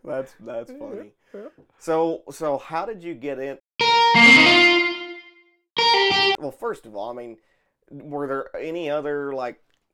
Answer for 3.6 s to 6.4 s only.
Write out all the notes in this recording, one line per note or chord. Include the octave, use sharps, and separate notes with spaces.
A#4
A#3
C4
D#4
F4
A#4
G4
G4